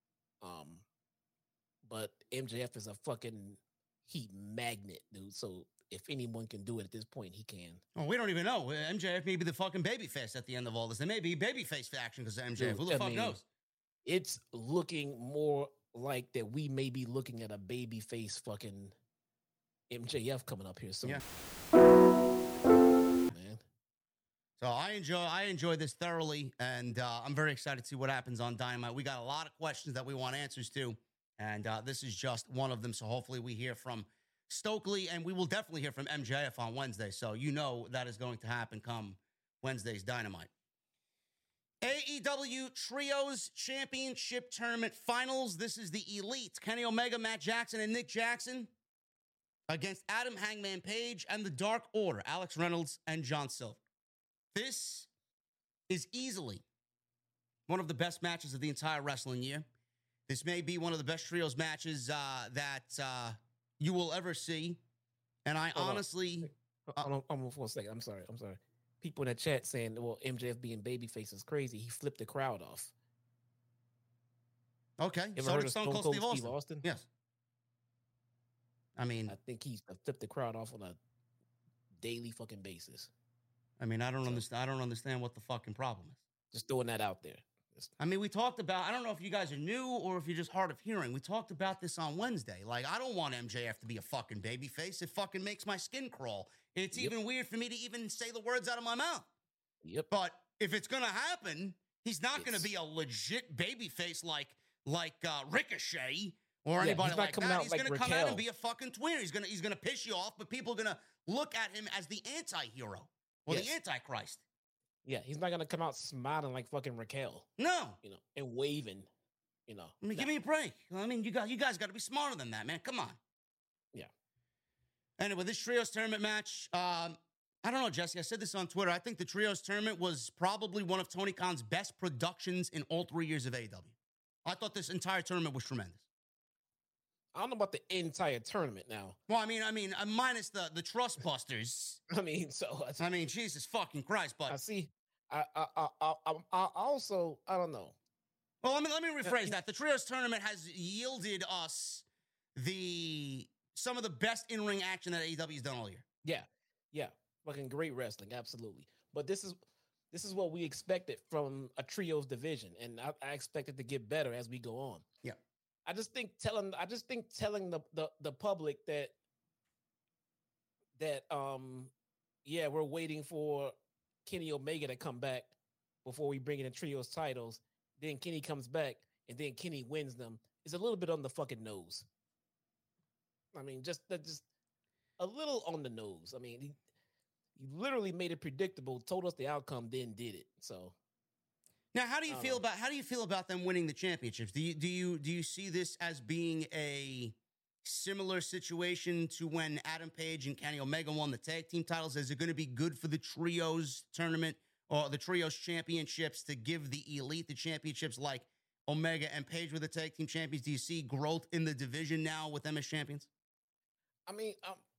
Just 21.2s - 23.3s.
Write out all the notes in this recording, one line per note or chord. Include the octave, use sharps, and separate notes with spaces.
F#3 B3 E4
C4 F4 A4